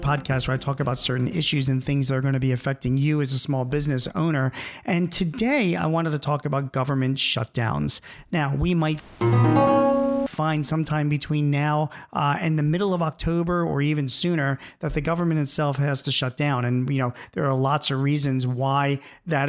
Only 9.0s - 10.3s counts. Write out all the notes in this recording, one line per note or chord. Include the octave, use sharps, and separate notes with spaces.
A#2
B3
D#3
C#4
C#4